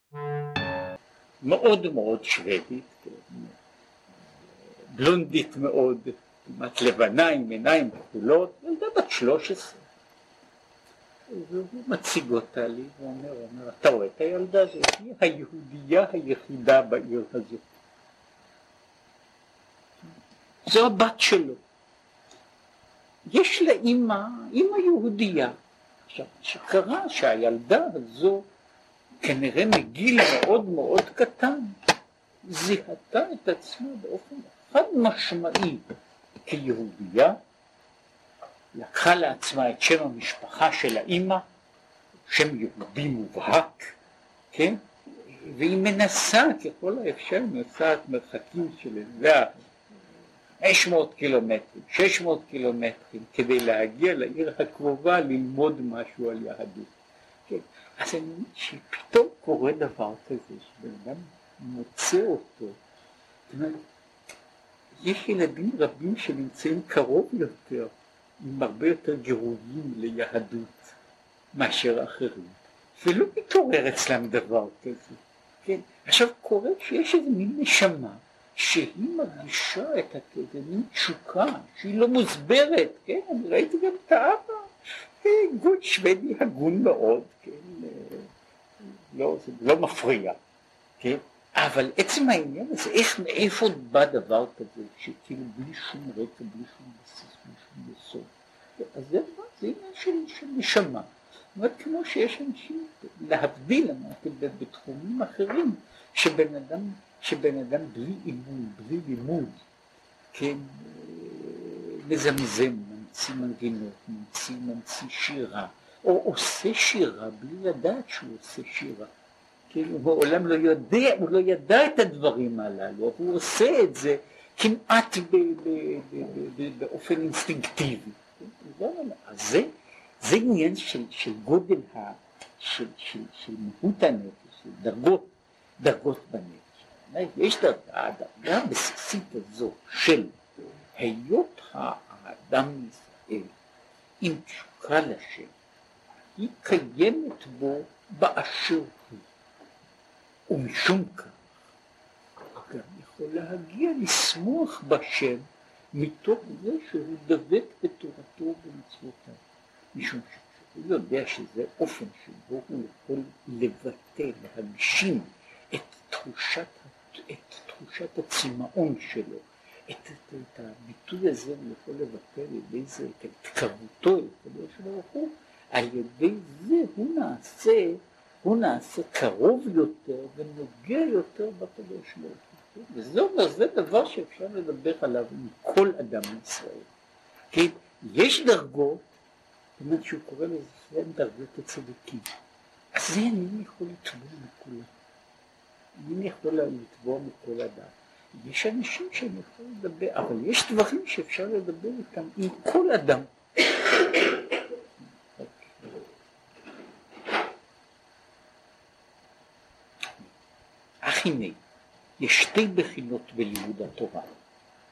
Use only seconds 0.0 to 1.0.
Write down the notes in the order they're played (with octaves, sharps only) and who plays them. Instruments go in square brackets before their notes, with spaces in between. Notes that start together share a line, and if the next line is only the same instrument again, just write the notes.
[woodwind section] D3
[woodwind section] F#2 F#3 [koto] A5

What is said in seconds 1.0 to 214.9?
מאוד מאוד שוודית, כן, בלונדית מאוד, כמעט לבנה עם עיניים כחולות, ילדה בת שלוש עשרה. והוא מציג אותה לי ואומר, אומר, אתה רואה את הילדה הזאת? היא היהודייה היחידה בעיר הזאת. זו הבת שלו. יש לה אימא, אימא יהודייה. עכשיו, שקרה שהילדה הזו כנראה מגיל מאוד מאוד קטן זיהתה את עצמה באופן חד משמעי כיהודייה, לקחה לעצמה את שם המשפחה של האימא, שם יהודי מובהק, כן? והיא מנסה ככל האפשר, נוסעת מרחקים של איזה 500 קילומטרים, 600 קילומטרים, כדי להגיע לעיר הקרובה ללמוד משהו על יהדות. כן. אז אני שפתאום קורה דבר כזה, שבן אדם מוצא אותו. זאת אומרת, יש ילדים רבים שנמצאים קרוב יותר, עם הרבה יותר גירויים ליהדות מאשר אחרים, ולא מתעורר אצלם דבר כזה. כן? עכשיו קורה שיש איזה מין נשמה שהיא מרגישה את מין תשוקה שהיא לא מוסברת, כן, אני ראיתי גם את האבא, גוד שוודי הגון מאוד, כן, לא, זה לא מפריע, כן, אבל עצם העניין הזה, איך, מאיפה בא דבר כזה, שכאילו בלי שום רקע, בלי שום בסיס, בלי שום יסוד, אז זה דבר, זה עניין של, של נשמה, זאת אומרת, כמו שיש אנשים, להבדיל, אמרתי, בתחומים אחרים, שבן אדם שבן אדם בלי אימון, בלי לימוד, כן, מזמזם, ממציא מנגינות, ממציא, ממציא שירה, או עושה שירה בלי לדעת שהוא עושה שירה. כן, הוא מעולם לא יודע, הוא לא ידע את הדברים הללו, הוא עושה את זה כמעט ב, ב, ב, באופן אינסטינקטיבי. כן? זה, זה עניין של, של גודל, ה, של, של, של מהות הנפש, של דרגות, דרגות בנפש. יש דרגה, הדרגה הבסיסית הזו של היות האדם ישראל עם תשוקה לשם, היא קיימת בו באשר הוא, ומשום כך גם יכול להגיע לשמוח בשם מתוך זה שהוא דבק בתורתו ובמצוותיו, משום שהוא יודע שזה אופן שבו הוא יכול לבטא, להגשים את תחושת את תחושת הצמאון שלו, את, את, את הביטוי הזה הוא יכול לבטא על ידי זה, את התקרבותו אל ברוך הוא, על ידי זה הוא נעשה, הוא נעשה קרוב יותר ונוגע יותר בקדוש ברוך הוא. וזה אומר, זה דבר שאפשר לדבר עליו עם כל אדם בישראל. כן, יש דרגות, זאת אומרת שהוא קורא לזה דרגות הצדיקים. אז זה אני יכול לתבוע מכולם. אני יכול לתבוע מכל אדם. יש אנשים שאני יכול לדבר, אבל יש דברים שאפשר לדבר איתם עם כל אדם. אך הנה, יש שתי בחינות בלימוד התורה.